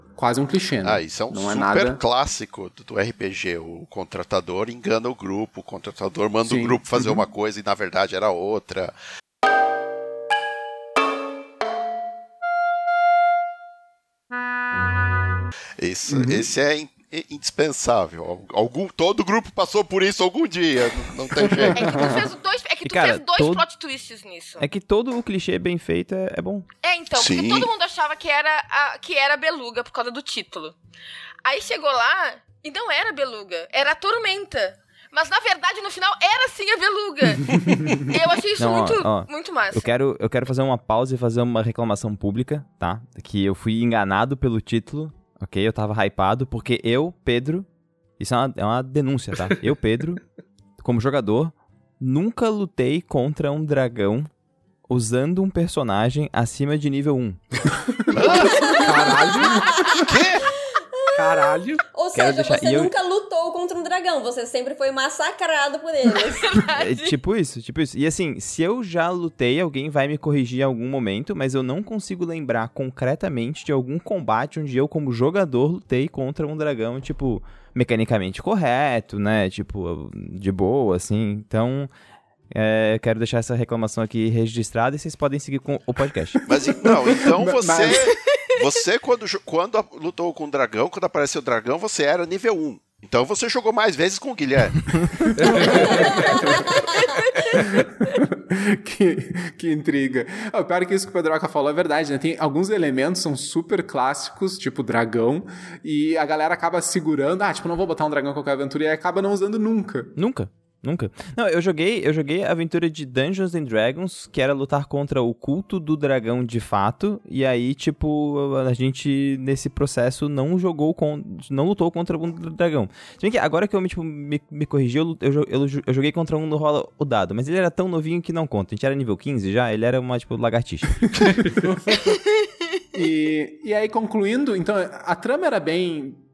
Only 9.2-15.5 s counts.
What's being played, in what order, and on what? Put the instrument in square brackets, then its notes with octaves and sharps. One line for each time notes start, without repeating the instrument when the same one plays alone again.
[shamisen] C#3 E4 G5 [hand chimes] A#4 D5 [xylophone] D#6 G6
[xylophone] G#5 G#6 F#7
[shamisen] C#4 A4 C#5 [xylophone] D#6 D7 E7
[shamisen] A3 [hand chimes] F5
[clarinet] F5
F5
[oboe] B3
[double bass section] F#2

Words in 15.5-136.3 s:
Esse, uhum. esse é indispensável. Algum, todo grupo passou por isso algum dia. Não, não tem jeito. É que tu fez dois, é que tu cara, fez dois todo... plot twists nisso. É que todo o clichê bem feito é, é bom. É, então, Sim. porque todo mundo achava que era, a, que era beluga por causa do título. Aí chegou lá e não era beluga, era a tormenta. Mas na verdade, no final, era sim a beluga. eu achei isso Não, muito, ó, muito massa. Eu quero, eu quero fazer uma pausa e fazer uma reclamação pública, tá? Que eu fui enganado pelo título, ok? Eu tava hypado, porque eu, Pedro. Isso é uma, é uma denúncia, tá? Eu, Pedro, como jogador, nunca lutei contra um dragão usando um personagem acima de nível 1. Caralho! Quê? Caralho. Ou seja, deixar... você eu... nunca lutou contra um dragão, você sempre foi massacrado por eles. é, tipo isso, tipo isso. E assim, se eu já lutei, alguém vai me corrigir em algum momento, mas eu não consigo lembrar concretamente de algum combate onde eu, como jogador, lutei contra um dragão, tipo, mecanicamente correto, né? Tipo, de boa, assim. Então, é, quero deixar essa reclamação aqui registrada e vocês podem seguir com o podcast. Mas não, então você. Mas... Você, quando, quando lutou com o dragão, quando apareceu o dragão, você era nível 1. Então você jogou mais vezes com o Guilherme. que, que intriga. O pior é que isso que o Pedroca falou é verdade, né? Tem alguns elementos são super clássicos, tipo dragão, e a galera acaba segurando, ah, tipo, não vou botar um dragão em qualquer aventura, e acaba não usando nunca. Nunca. Nunca. Não, eu joguei, eu joguei a aventura de Dungeons and Dragons, que era lutar contra o culto do dragão de fato, e aí, tipo, a gente nesse processo não jogou com, não lutou contra um dragão. Se bem que agora que eu tipo, me, me corrigi, eu, eu, eu, eu, joguei contra um no rola o dado, mas ele era tão novinho que não conta. A gente era nível 15 já, ele era uma, tipo, lagartixa. e, e aí, concluindo, então, a trama era bem